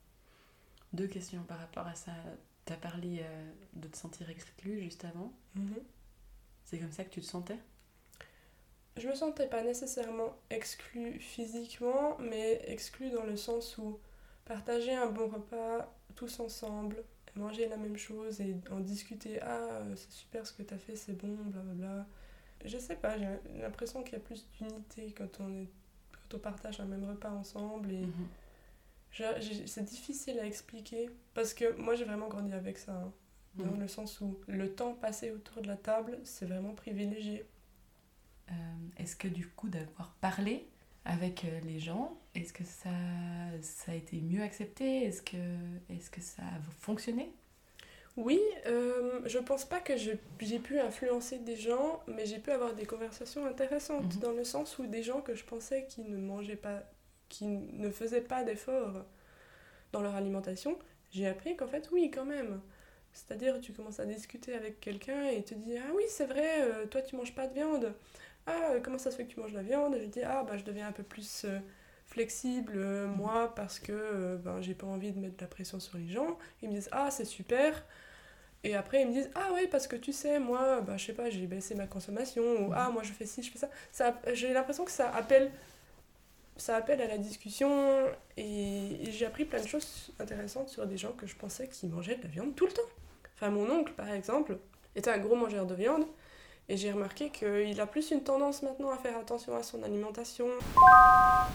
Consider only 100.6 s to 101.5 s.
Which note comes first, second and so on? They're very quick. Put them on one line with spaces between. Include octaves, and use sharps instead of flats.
C6 F#5 G6 D#6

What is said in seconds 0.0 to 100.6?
Deux questions par rapport à ça. Tu as parlé euh, de te sentir exclu juste avant. Mhm. C'est comme ça que tu te sentais? Je me sentais pas nécessairement exclue physiquement, mais exclue dans le sens où partager un bon repas tous ensemble, manger la même chose et en discuter Ah, euh, c'est super ce que t'as fait, c'est bon, blablabla. Je sais pas, j'ai l'impression qu'il y a plus d'unité quand on, est, quand on partage un même repas ensemble et Mhm. c'est difficile à expliquer parce que moi j'ai vraiment grandi avec ça. hein. Dans Mhm. le sens où le temps passé autour de la table, c'est vraiment privilégié. Euh, est-ce que du coup d'avoir parlé avec euh, les gens, est-ce que ça, ça a été mieux accepté? Est-ce que, est que ça a fonctionné? Oui, euh, je pense pas que j'ai pu influencer des gens, mais j'ai pu avoir des conversations intéressantes Mhm. dans le sens où des gens que je pensais qui ne mangeaient pas, qui ne faisaient pas d'efforts dans leur alimentation, j'ai appris qu'en fait, oui, quand même. C'est-à-dire, tu commences à discuter avec quelqu'un et il te dit Ah oui, c'est vrai, euh, toi tu manges pas de viande. Ah, euh, comment ça se fait que tu manges la viande? Et je dis Ah, bah je deviens un peu plus euh, flexible, euh, moi, parce que euh, ben, j'ai pas envie de mettre de la pression sur les gens. Ils me disent Ah, c'est super. Et après, ils me disent Ah, oui, parce que tu sais, moi, bah, je sais pas, j'ai baissé ma consommation. Ou Ah, moi, je fais ci, je fais ça. ça j'ai l'impression que ça appelle ça appelle à la discussion et, et j'ai appris plein de choses intéressantes sur des gens que je pensais qui mangeaient de la viande tout le temps. Enfin, mon oncle, par exemple, était un gros mangeur de viande Et j'ai remarqué qu'il a plus une tendance maintenant à faire attention à son alimentation,